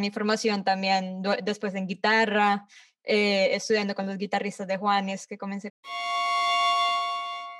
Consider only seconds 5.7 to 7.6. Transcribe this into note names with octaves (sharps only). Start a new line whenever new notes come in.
F5 C#6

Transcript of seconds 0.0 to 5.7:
mi formación también después en guitarra, eh, estudiando con los guitarristas de Juanes que comencé